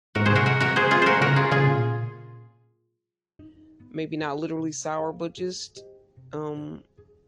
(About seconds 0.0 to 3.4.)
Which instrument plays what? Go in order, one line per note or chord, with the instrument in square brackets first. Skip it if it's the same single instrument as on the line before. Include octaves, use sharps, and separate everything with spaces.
[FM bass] G#2 [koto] F#4 A#4
[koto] G#4 C5
[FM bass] C3 [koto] F#4 A#4
[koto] F#4 A#4
F#4 A#4
[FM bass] C#3 [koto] G#4 C5
[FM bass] D#3 [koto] F4 G#4
[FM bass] C3 [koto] F#4 A#4 C5
[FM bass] C#3 [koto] F#4 A#4
[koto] F4 G#4
[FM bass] C#3 [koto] F4 G#4
[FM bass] A#2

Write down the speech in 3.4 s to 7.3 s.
maybe not literally sour, but just um,